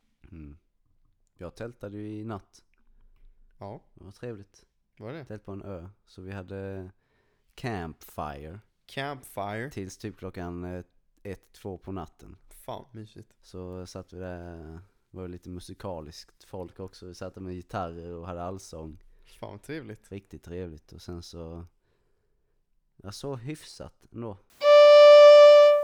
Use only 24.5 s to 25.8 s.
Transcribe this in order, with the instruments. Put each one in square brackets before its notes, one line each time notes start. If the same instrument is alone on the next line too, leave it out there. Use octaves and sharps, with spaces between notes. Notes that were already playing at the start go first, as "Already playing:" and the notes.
[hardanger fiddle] D5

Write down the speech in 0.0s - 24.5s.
Mm. Jag tältade ju i natt. Ja, Det var trevligt. vad är det? Tält på en ö. Så vi hade campfire Campfire. tills typ klockan eh, ett, två på natten. Fan mysigt. Så satt vi där, var lite musikaliskt folk också. Vi satt där med gitarrer och hade allsång. Fan vad trevligt. Riktigt trevligt. Och sen så, jag sov hyfsat ändå.